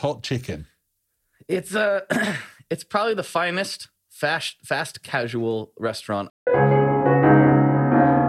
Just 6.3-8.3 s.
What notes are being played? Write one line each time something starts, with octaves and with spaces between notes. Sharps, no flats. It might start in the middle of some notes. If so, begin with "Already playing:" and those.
B4
C#2 G#4 C#5
G#4 C#5
C#3
G#4 C#5
C#3 G#4
F#4 B4
C#2 D#4 G#4
C#4 F#4
C#2
C#3
B3
D#2 D#4
C#4
B3
C#4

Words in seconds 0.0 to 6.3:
Hot Chicken. It's uh it's probably the finest fast fast casual restaurant